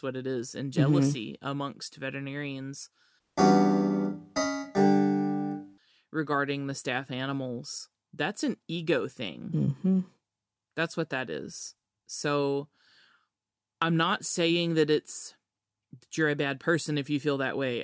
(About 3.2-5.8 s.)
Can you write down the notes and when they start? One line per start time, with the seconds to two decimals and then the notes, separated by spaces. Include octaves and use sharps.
3.38 E2 G2 B3 C#4 F#4
4.36 C#4 D#5 B5
4.75 D3 G3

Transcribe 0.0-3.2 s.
what it is, and jealousy amongst veterinarians